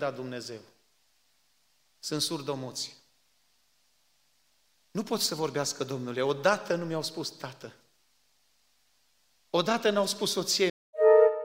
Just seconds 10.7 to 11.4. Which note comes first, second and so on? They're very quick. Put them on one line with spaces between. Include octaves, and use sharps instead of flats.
D#5 A#4 A4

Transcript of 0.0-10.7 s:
dat Dumnezeu. Sunt surdomuți. Nu pot să vorbească, Domnule. Odată nu mi-au spus tată. Odată n-au spus soției